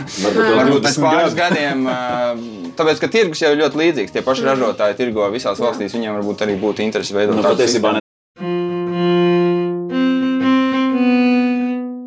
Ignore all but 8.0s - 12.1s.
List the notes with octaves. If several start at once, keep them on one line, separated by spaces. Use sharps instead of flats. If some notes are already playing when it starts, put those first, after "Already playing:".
F3
F3
C4
C4
B3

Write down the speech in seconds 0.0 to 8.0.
Varbūt pēc 20 pāris gadi. gadiem. Tāpēc, ka tirgus jau ir ļoti līdzīgs. Tie paši ražotāji tirgo visās valstīs. Viņiem varbūt arī būtu interesi veidot Nu, tādu patiesībā sistēmu.